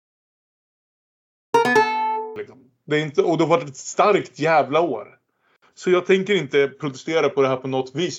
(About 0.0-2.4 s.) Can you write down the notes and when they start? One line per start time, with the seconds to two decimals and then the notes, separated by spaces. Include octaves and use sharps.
1.54 A#4
1.65 B3
1.75 A4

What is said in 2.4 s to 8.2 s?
Liksom. Det är inte, och det var ett starkt jävla år. Så jag tänker inte protestera på det här på något vis.